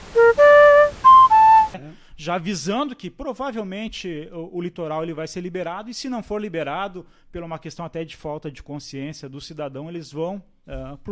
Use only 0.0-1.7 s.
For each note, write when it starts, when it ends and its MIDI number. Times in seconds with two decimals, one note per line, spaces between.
0.15 0.30 70
0.38 0.83 74
1.05 1.26 84
1.30 1.60 81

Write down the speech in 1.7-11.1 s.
É. Já avisando que provavelmente o, o, litoral ele vai ser liberado e se não for liberado, por uma questão até de falta de consciência do cidadão, eles vão uh, para